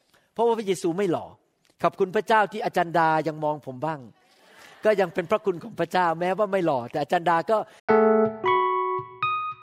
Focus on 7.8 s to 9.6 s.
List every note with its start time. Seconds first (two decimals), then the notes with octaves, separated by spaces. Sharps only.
7.89 A3 G#4 A4 E5 F#5
8.44 F#4 B5 C#6
9.23 D#6